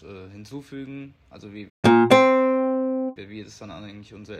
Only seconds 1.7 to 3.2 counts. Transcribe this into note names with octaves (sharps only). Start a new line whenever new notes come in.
A#2
C4